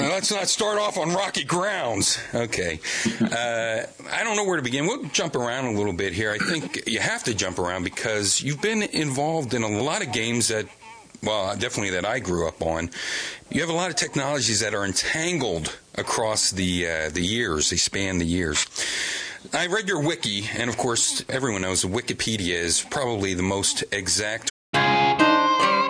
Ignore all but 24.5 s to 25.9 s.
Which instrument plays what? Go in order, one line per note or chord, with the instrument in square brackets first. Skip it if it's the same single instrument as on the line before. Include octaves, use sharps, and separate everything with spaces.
[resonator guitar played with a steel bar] C#3 G#3 [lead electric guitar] F4 G#4
[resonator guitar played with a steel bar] D4 D#4 [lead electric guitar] C5
[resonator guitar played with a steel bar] G3 C#4 D5